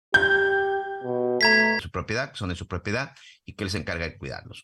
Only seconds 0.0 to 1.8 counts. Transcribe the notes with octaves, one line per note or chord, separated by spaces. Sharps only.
G4 G6
B2
A3 A#5 G#6 B6